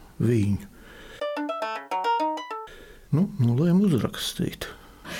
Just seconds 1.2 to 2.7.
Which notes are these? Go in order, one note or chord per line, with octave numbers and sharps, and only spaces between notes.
D5
D4
E5
A3
C#3
F#3
A#4
D#4
B5
A4